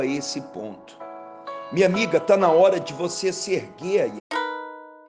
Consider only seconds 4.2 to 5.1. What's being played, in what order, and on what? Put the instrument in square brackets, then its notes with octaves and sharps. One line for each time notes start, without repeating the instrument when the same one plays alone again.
[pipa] D#4 A#4 B4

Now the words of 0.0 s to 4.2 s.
esse ponto. Minha amiga, está na hora de você se erguer aí